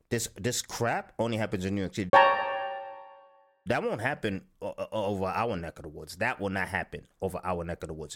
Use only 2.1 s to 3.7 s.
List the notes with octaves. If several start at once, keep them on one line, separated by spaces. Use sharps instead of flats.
C#5 G5 A5 A#5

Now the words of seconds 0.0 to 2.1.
This this crap only happens in New York City.